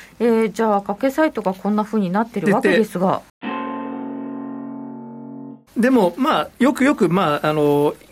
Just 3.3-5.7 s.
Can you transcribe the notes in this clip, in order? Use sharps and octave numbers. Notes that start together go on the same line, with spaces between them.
C#3 A#3 C#4 F#4 A4 C5